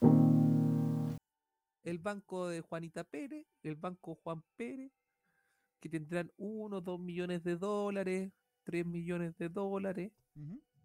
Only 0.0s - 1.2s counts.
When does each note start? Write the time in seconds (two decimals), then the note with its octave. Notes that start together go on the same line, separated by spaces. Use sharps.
0.02 A#2 D#3 C4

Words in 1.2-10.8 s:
El banco de Juanita Pérez, el banco Juan Pérez, que tendrán uno, dos millones de dólares, tres millones de dólares.